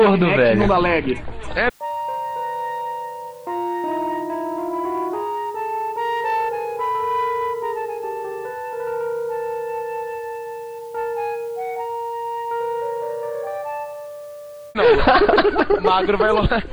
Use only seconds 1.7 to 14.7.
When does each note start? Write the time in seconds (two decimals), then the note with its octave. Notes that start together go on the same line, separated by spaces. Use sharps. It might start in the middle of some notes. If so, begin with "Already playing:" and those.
1.81 D5 A#5
2.08 C5
2.36 B4
3.46 F4 A#5
3.84 D#4
3.88 E4
4.30 E4 A#5
4.58 F4
4.71 B5
4.85 F#4
5.12 G#4 A#5
5.54 A4 A5
5.96 A#4 A#5
6.24 C5 A5
6.40 A#4
6.51 B4 G#5
6.79 A4 B5
6.95 A4
7.00 A#4
7.21 A#4
7.41 A4
7.62 G#4 A#5
7.75 A5
7.88 G#5
8.01 G4 A5
8.24 G4
8.45 B4
8.73 A#4
8.80 B4
8.87 A#4
9.01 A#4
9.29 A5
10.94 A#4 A5
11.16 G#5
11.57 F#5
11.78 A#5
12.51 A#4
12.60 B4
12.82 C#5
13.02 D5
13.23 D5
13.35 C#5
13.43 D5 G5
13.64 A5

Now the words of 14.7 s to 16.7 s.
não. Magro vai,